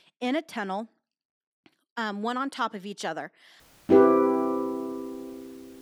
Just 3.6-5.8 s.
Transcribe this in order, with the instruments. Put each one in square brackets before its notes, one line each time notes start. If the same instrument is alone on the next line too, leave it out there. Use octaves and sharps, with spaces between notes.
[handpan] C4 E4 G4 B4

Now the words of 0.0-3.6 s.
in a tunnel, um, one on top of each other.